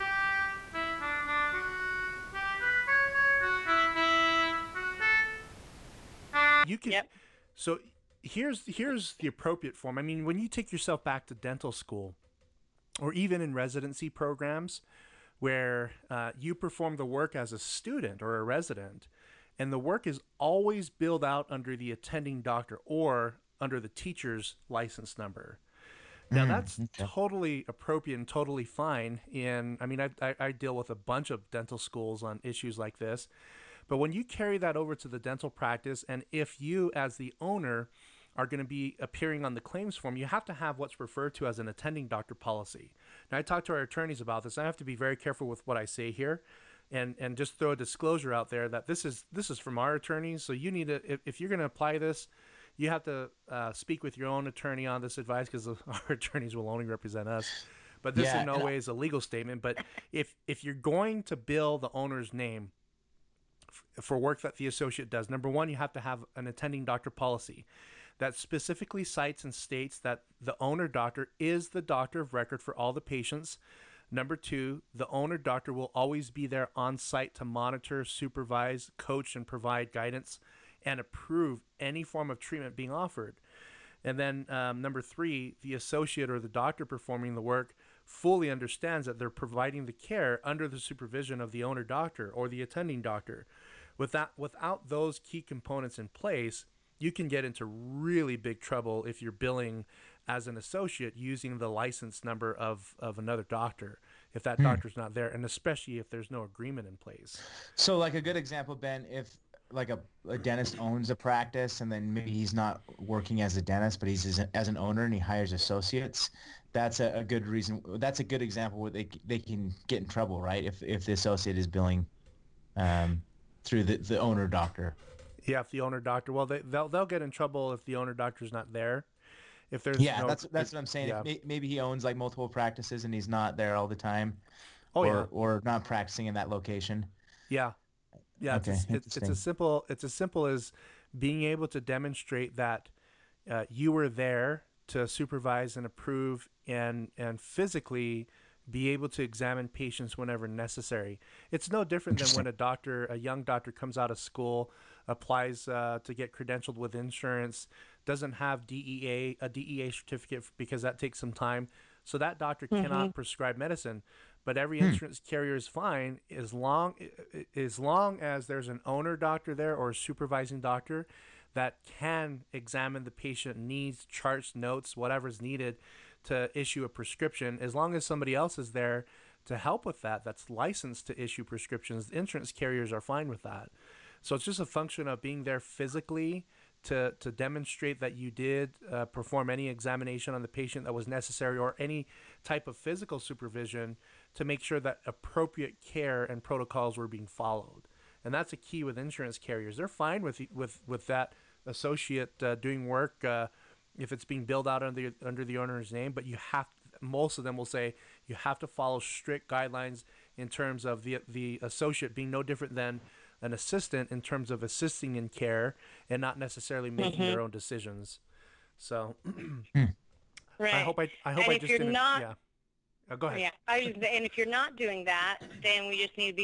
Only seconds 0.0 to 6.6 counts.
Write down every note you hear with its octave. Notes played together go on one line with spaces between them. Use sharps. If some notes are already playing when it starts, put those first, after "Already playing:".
Already playing: G4
E4
D4
D4
F#4
G4
B4
C#5
C#5
F#4
E4
E4
F#4
A4
D4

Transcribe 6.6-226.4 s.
you can yep. so here's here's the appropriate form. I mean, when you take yourself back to dental school or even in residency programs where uh, you perform the work as a student or a resident and the work is always billed out under the attending doctor or under the teacher's license number. Now mm, that's okay. totally appropriate and totally fine. In I mean, I, I, I deal with a bunch of dental schools on issues like this, but when you carry that over to the dental practice, and if you as the owner are going to be appearing on the claims form, you have to have what's referred to as an attending doctor policy. Now, I talked to our attorneys about this. I have to be very careful with what I say here, and and just throw a disclosure out there that this is this is from our attorneys. So you need to if, if you're going to apply this you have to uh, speak with your own attorney on this advice because our attorneys will only represent us. But this yeah, in no way is a legal statement. But if if you're going to bill the owner's name f- for work that the associate does, number one, you have to have an attending doctor policy that specifically cites and states that the owner doctor is the doctor of record for all the patients. Number two, the owner doctor will always be there on site to monitor, supervise, coach, and provide guidance and approve any form of treatment being offered. And then um, number three, the associate or the doctor performing the work fully understands that they're providing the care under the supervision of the owner doctor or the attending doctor. Without, without those key components in place, you can get into really big trouble if you're billing as an associate using the license number of, of another doctor if that hmm. doctor's not there and especially if there's no agreement in place so like a good example ben if like a, a dentist owns a practice and then maybe he's not working as a dentist but he's as, a, as an owner and he hires associates that's a, a, good reason that's a good example where they, they can get in trouble right? If, if the associate is billing um, through the, the owner doctor. Yeah if the owner doctor well they, they'll, they'll get in trouble if the owner doctor's not there. If there's yeah no, that's that's what i'm saying. Yeah. maybe he owns like multiple practices and he's not there all the time. Oh or, yeah. or not practicing in that location. Yeah yeah, okay, it's, it's, it's as simple it's as simple as being able to demonstrate that uh, you were there to supervise and approve and and physically be able to examine patients whenever necessary. It's no different than when a doctor, a young doctor, comes out of school, applies uh, to get credentialed with insurance, doesn't have DEA a DEA certificate because that takes some time. So that doctor mm-hmm. cannot prescribe medicine but every hmm. insurance carrier is fine as long as long as there's an owner doctor there or a supervising doctor that can examine the patient needs, charts, notes, whatever's needed to issue a prescription. As long as somebody else is there to help with that, that's licensed to issue prescriptions, insurance carriers are fine with that. So it's just a function of being there physically to, to demonstrate that you did uh, perform any examination on the patient that was necessary or any type of physical supervision to make sure that appropriate care and protocols were being followed. And that's a key with insurance carriers. They're fine with with with that associate uh, doing work uh, if it's being billed out under under the owner's name, but you have most of them will say you have to follow strict guidelines in terms of the the associate being no different than an assistant in terms of assisting in care and not necessarily making mm-hmm. their own decisions. So, right. I hope I I hope and I just didn't. Not, yeah. Oh, go ahead. Yeah, I just, and if you're not doing that, then we just need to be